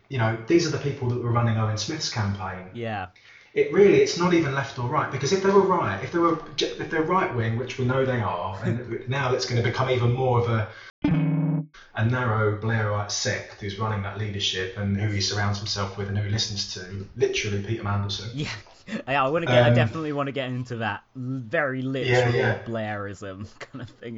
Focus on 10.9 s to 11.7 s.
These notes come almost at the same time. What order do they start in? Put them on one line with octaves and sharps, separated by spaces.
D4 F3 D#3 C#4